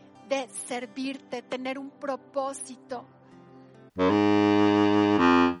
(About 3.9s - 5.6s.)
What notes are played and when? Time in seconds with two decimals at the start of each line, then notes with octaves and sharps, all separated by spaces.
3.98 F#2
4.10 G#2
5.18 F2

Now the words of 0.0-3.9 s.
de servirte, tener un propósito.